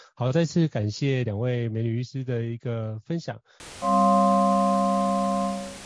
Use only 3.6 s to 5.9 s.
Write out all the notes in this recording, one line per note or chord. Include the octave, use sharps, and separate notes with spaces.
G3 C4 C#5 F5 C6 D#6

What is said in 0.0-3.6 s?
好，再次感谢两位美女医师的一个分享。